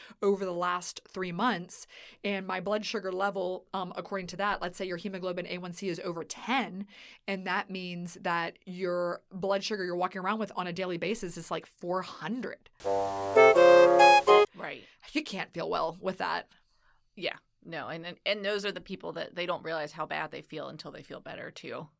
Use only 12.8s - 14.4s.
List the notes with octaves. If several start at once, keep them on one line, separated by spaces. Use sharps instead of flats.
G2
C3 A4
C#3 F3 C5 C#5
G#5
D#3 F#3 G#4 C6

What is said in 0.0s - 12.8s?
over the last three months. And my blood sugar level, um, according to that, let's say your hemoglobin A1C is over 10, and that means that your blood sugar you're walking around with on a daily basis is like 400.